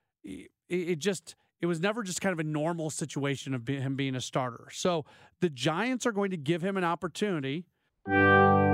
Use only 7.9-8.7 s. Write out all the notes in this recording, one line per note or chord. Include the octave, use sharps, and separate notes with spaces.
G2 D3 G4